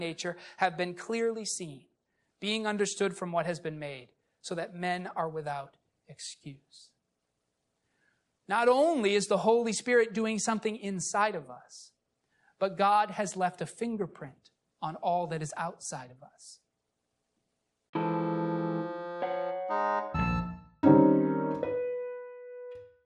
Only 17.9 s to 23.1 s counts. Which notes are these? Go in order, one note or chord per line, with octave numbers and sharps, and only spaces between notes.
E3 F3 G#3 A4
C#5 F#5
G#3 D#4
A#1 D#2 A5 E6
D#3 G3 C4 C#4 D#4
B4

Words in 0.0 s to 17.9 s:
nature have been clearly seen, being understood from what has been made, so that men are without excuse. Not only is the Holy Spirit doing something inside of us, but God has left a fingerprint on all that is outside of us.